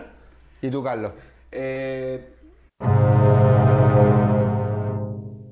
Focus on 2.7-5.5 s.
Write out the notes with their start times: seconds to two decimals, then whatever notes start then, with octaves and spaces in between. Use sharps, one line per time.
2.83 A#1 G#2 C3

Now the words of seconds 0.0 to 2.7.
¿Y tú, Carlos? Eh,